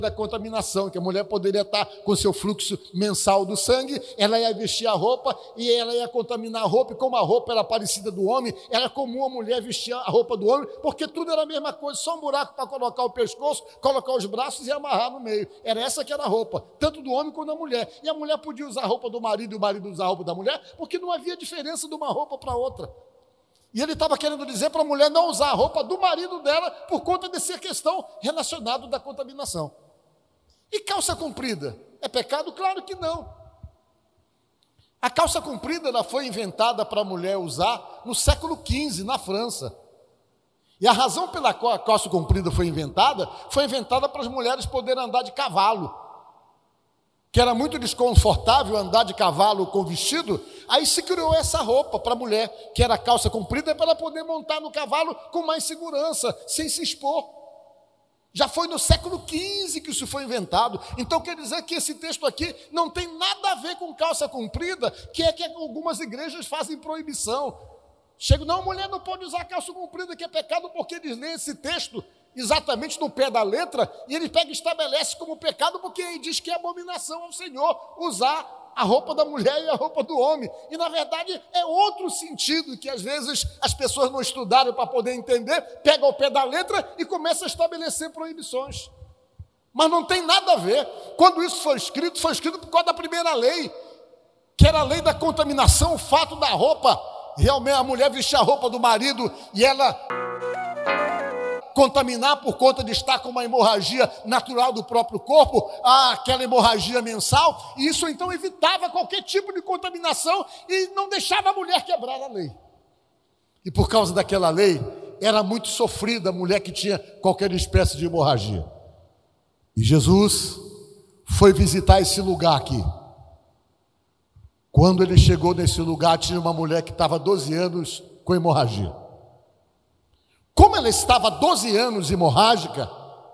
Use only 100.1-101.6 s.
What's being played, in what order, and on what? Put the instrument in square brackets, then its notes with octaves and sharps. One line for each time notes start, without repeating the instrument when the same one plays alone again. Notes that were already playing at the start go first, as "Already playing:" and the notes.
Already playing: [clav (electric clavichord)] B2 F#3 B3 F4 [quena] B4
[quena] B4
F#5
F5
D5
[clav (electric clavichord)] F#2 F3 B3 D4 G#4 [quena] C#5
[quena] D5
F5
C#5
B4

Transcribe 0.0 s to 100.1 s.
da contaminação, que a mulher poderia estar com seu fluxo mensal do sangue, ela ia vestir a roupa e ela ia contaminar a roupa, e como a roupa era parecida do homem, era comum a mulher vestir a roupa do homem, porque tudo era a mesma coisa, só um buraco para colocar o pescoço, colocar os braços e amarrar no meio. Era essa que era a roupa, tanto do homem quanto da mulher. E a mulher podia usar a roupa do marido e o marido usar a roupa da mulher, porque não havia diferença de uma roupa para outra. E ele estava querendo dizer para a mulher não usar a roupa do marido dela por conta dessa questão relacionada da contaminação. E calça comprida? É pecado? Claro que não. A calça comprida ela foi inventada para a mulher usar no século XV, na França. E a razão pela qual a calça comprida foi inventada, foi inventada para as mulheres poderem andar de cavalo que era muito desconfortável andar de cavalo com vestido, aí se criou essa roupa para a mulher, que era calça comprida, para poder montar no cavalo com mais segurança, sem se expor. Já foi no século XV que isso foi inventado. Então quer dizer que esse texto aqui não tem nada a ver com calça comprida, que é que algumas igrejas fazem proibição. Chego, não, mulher não pode usar calça comprida, que é pecado, porque eles lêem esse texto exatamente no pé da letra, e ele pega e estabelece como pecado, porque ele diz que é abominação ao Senhor usar a roupa da mulher e a roupa do homem. E na verdade é outro sentido que às vezes as pessoas não estudaram para poder entender, pega o pé da letra e começa a estabelecer proibições. Mas não tem nada a ver. Quando isso foi escrito, foi escrito por causa da primeira lei, que era a lei da contaminação, o fato da roupa. Realmente a mulher vestir a roupa do marido e ela